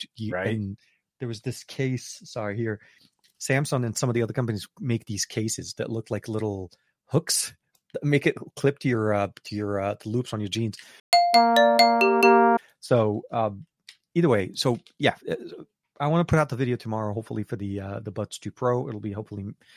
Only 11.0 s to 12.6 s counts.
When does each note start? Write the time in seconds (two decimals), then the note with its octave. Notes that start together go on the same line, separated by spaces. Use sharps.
11.13 F5
11.34 A#3 F5
11.56 D5
11.78 A#3 F5
12.01 G4
12.23 A#3 G4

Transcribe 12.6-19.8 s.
So um, either way, so yeah, uh, I want to put out the video tomorrow. Hopefully for the uh, the Buds 2 Pro, it'll be hopefully